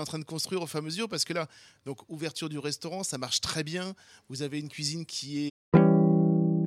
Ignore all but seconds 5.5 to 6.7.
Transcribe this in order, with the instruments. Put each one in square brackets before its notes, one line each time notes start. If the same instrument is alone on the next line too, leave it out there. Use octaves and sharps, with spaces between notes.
[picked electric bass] E3 G3 B3 C#4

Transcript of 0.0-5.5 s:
train de construire au fur et à mesure parce que là donc ouverture du restaurant ça marche très bien vous avez une cuisine qui